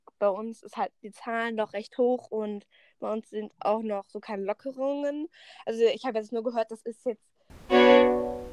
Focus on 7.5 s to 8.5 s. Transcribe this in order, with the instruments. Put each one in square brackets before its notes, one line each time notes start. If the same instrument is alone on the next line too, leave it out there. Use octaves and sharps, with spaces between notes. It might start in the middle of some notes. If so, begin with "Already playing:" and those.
[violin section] B3 D4 F#4 C#5